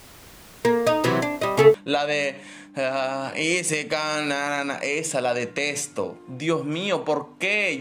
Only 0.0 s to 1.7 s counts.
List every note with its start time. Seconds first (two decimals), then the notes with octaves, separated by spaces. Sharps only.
0.65 A#3
0.87 D#4
1.04 C3 E3 F#3
1.22 D4
1.41 G3 D#5
1.57 C#3 A3 A4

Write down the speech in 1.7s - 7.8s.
La de uh, esa la detesto. Dios mío, ¿por qué?